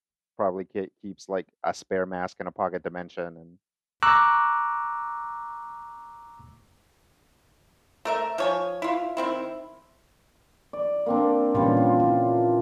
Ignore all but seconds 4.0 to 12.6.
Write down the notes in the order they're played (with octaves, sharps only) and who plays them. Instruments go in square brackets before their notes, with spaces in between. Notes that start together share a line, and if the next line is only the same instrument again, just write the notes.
[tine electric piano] A#5 C#6 D6 E6 F#6
[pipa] A3 A#4 E5
F3 C#5 G#5
E4 F4
D#3 C4 E4
[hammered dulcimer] D5
A#3 C4 D4
[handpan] A#2 C#4 [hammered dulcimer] E3 G3 F4
[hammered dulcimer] F4
[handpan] E4